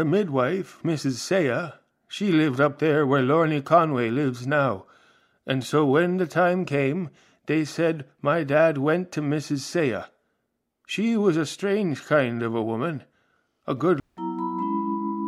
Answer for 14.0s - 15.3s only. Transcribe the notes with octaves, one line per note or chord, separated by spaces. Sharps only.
F#3 B3 E4 A#5
B5
G#3 C#4 E4 B5